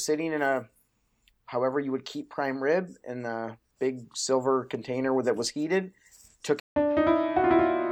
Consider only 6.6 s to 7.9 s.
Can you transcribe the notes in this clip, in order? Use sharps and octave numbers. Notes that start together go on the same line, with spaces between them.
D4
D#4
E4
F#4
F4
E4
F4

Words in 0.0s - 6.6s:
sitting in a however you would keep prime rib in a big silver container that was heated. Took